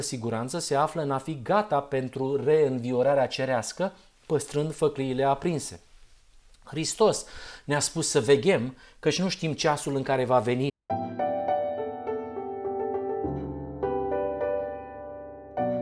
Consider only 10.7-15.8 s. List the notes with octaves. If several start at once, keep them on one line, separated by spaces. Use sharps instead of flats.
A2 F#3 B3 E5 G5
D5 F#5
D5 F#5
A4
A4
G4
G4
A4
G4
A4
D2 C#3 F#3
G4 B4
B4 D5
B4 D5
B2 F#3 D5 F#5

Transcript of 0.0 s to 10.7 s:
siguranță se află în a fi gata pentru reînviorarea cerească, păstrând făcliile aprinse. Hristos ne-a spus să veghem, căci nu știm ceasul în care va veni